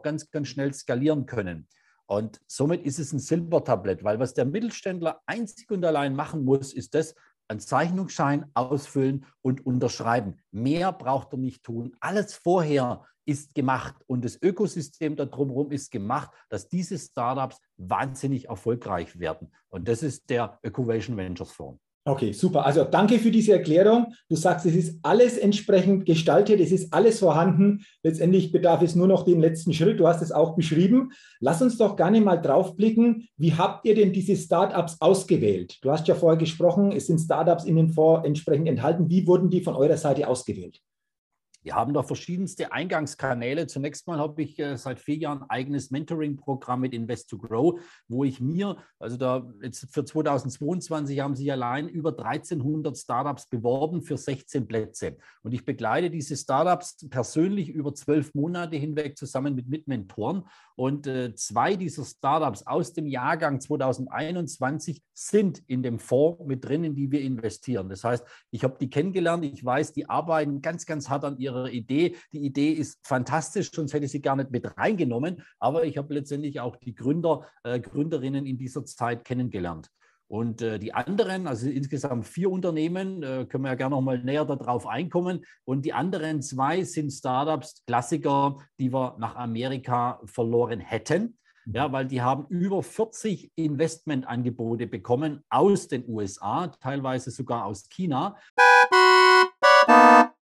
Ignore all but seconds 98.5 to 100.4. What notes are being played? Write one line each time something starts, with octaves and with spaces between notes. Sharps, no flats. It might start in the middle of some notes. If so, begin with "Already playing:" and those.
B4 G5 G#5
F#4 F#5 B5 C6
C#5 D5 F#5 B5
A#3 B3 D#4 A5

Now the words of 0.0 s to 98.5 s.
ganz, ganz schnell skalieren können. Und somit ist es ein Silbertablett, weil was der Mittelständler einzig und allein machen muss, ist das, einen Zeichnungsschein ausfüllen und unterschreiben. Mehr braucht er nicht tun. Alles vorher ist gemacht und das Ökosystem da drumherum ist gemacht, dass diese Startups wahnsinnig erfolgreich werden. Und das ist der Ökovation Ventures Fonds. Okay, super. Also danke für diese Erklärung. Du sagst, es ist alles entsprechend gestaltet, es ist alles vorhanden. Letztendlich bedarf es nur noch den letzten Schritt. Du hast es auch beschrieben. Lass uns doch gerne mal draufblicken. Wie habt ihr denn diese Startups ausgewählt? Du hast ja vorher gesprochen, es sind Startups in dem Fonds entsprechend enthalten. Wie wurden die von eurer Seite ausgewählt? Wir haben da verschiedenste Eingangskanäle. Zunächst mal habe ich äh, seit vier Jahren ein eigenes Mentoring-Programm mit Invest to Grow, wo ich mir, also da jetzt für 2022 haben sich allein über 1300 Startups beworben für 16 Plätze. Und ich begleite diese Startups persönlich über zwölf Monate hinweg zusammen mit Mitmentoren. Und äh, zwei dieser Startups aus dem Jahrgang 2021 sind in dem Fonds mit drin, in die wir investieren. Das heißt, ich habe die kennengelernt, ich weiß, die arbeiten ganz, ganz hart an ihrer Idee. Die Idee ist fantastisch, sonst hätte ich sie gar nicht mit reingenommen. Aber ich habe letztendlich auch die Gründer, äh, Gründerinnen in dieser Zeit kennengelernt. Und äh, die anderen, also insgesamt vier Unternehmen, äh, können wir ja gerne noch mal näher darauf einkommen. Und die anderen zwei sind Startups, Klassiker, die wir nach Amerika verloren hätten. Ja, weil die haben über 40 Investmentangebote bekommen aus den USA, teilweise sogar aus China,